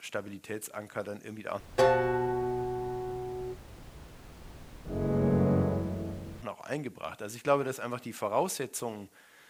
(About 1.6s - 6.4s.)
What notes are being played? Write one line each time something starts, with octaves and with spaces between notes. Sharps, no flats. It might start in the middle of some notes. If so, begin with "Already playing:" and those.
B2 F#4 G4 C5 F5 A5
F#1 G2 E3 F#3 G#3 A3